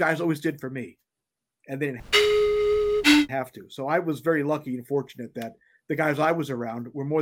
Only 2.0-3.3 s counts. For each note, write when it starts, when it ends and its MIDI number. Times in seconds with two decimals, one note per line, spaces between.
2.13 2.99 68
3.04 3.19 62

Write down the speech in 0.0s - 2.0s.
guys always did for me, and they didn't